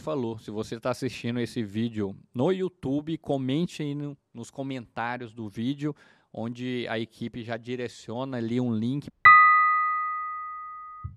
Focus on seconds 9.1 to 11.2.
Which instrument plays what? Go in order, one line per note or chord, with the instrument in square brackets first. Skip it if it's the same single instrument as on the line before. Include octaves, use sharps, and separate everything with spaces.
[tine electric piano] D#6 B6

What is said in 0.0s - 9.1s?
falou, se você está assistindo esse vídeo no YouTube, comente aí no, nos comentários do vídeo, onde a equipe já direciona ali um link